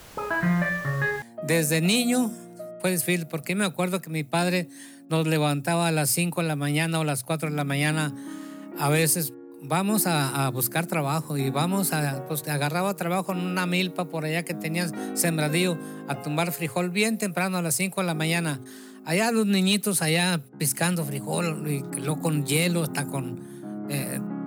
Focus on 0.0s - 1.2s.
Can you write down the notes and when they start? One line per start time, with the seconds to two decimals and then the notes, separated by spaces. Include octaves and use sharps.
0.17 G#4
0.31 E4
0.43 F3
0.62 D5
0.85 C#3
1.02 G#4